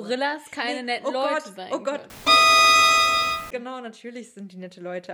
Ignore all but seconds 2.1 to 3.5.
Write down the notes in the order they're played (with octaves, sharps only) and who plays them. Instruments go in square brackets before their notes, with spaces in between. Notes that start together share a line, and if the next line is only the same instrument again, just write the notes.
[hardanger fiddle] E5 D#6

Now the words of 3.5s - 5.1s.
genau, natürlich sind die nette Leute.